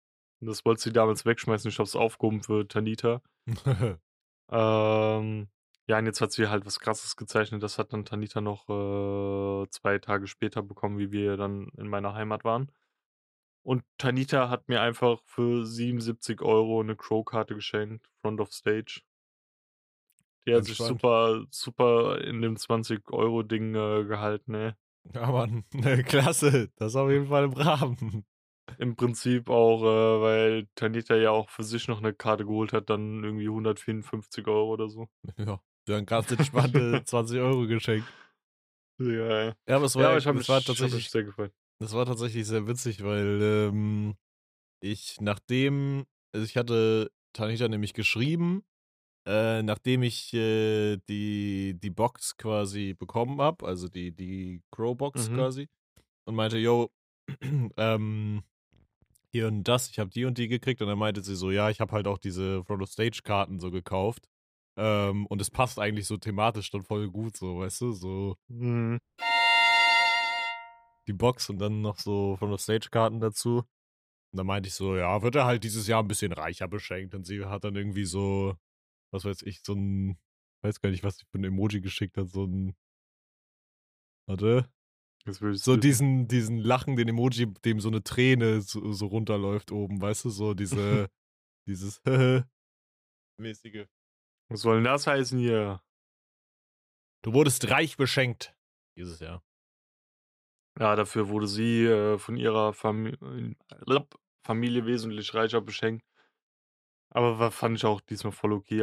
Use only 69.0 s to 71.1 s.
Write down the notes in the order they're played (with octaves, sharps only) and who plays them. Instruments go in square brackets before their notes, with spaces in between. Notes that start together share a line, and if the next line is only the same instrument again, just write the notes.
[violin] F5 A#5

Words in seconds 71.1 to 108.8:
die Box und dann noch so von der Stage-Karten dazu. Und dann meinte ich so, ja, wird er halt dieses Jahr ein bisschen reicher beschenkt. Und sie hat dann irgendwie so, was weiß ich, so ein, weiß gar nicht, was sie für ein Emoji geschickt hat, so ein, warte, so diesen, diesen Lachen, den Emoji, dem so eine Träne so, so runterläuft oben, weißt du, so diese, dieses mäßige. Was soll denn das heißen hier? Du wurdest reich beschenkt dieses Jahr. Ja, dafür wurde sie äh, von ihrer Fam Lop, Familie wesentlich reicher beschenkt. Aber fand ich auch diesmal voll okay.